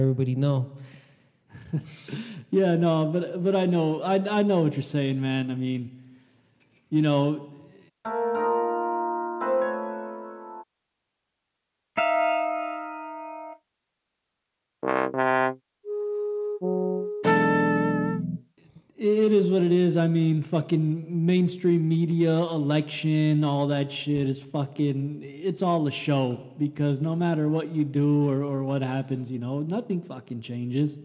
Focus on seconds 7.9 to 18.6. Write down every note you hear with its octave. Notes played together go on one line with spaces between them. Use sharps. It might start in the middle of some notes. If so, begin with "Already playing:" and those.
A3 A#3
D#4 F4 A#4
A3 C4 A4 B4
C#5
D#4 E5 F5
C2
C3
G#4
F#3 G#4
B1 E2 G#3 D4 A4